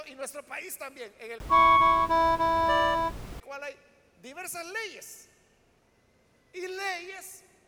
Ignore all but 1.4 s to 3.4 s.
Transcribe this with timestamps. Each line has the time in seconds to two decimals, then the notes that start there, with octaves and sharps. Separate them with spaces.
1.50 E4 C#6
1.80 E4
2.09 E4
2.39 E4
2.68 D5